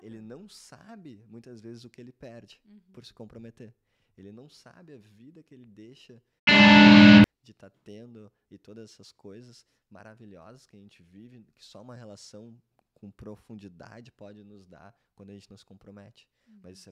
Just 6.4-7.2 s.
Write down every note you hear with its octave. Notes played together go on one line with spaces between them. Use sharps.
G#2 D4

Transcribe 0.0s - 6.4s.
Ele não sabe muitas vezes o que ele perde uhum. por se comprometer. Ele não sabe a vida que ele deixa